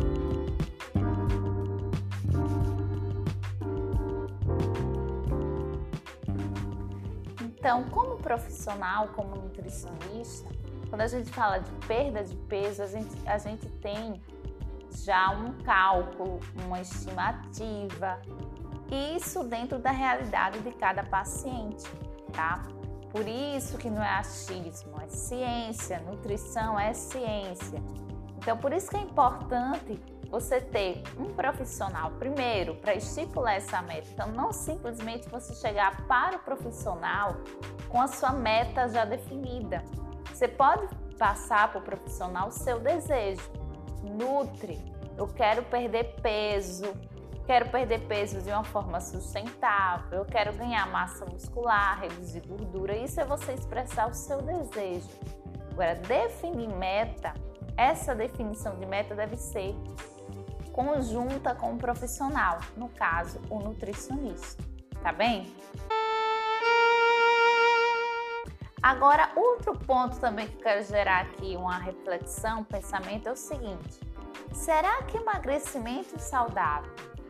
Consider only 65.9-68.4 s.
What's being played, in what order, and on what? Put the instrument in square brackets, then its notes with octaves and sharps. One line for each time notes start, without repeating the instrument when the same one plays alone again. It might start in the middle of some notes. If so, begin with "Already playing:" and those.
Already playing: [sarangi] A4
A#4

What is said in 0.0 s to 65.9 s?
Então, como profissional, como nutricionista, quando a gente fala de perda de peso, a gente, a gente tem já um cálculo, uma estimativa, isso dentro da realidade de cada paciente, tá? Por isso que não é achismo, é ciência, nutrição é ciência. Então, por isso que é importante você ter um profissional primeiro para estipular essa meta. Então, não simplesmente você chegar para o profissional com a sua meta já definida. Você pode passar para o profissional o seu desejo. Nutre, eu quero perder peso, quero perder peso de uma forma sustentável, eu quero ganhar massa muscular, reduzir gordura. Isso é você expressar o seu desejo. Agora, definir meta, essa definição de meta deve ser conjunta com o profissional, no caso, o nutricionista, tá bem?